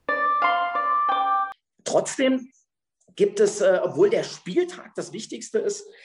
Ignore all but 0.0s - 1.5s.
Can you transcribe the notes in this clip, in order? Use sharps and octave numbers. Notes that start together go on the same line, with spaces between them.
D5
F5 C6
D5
G5 D6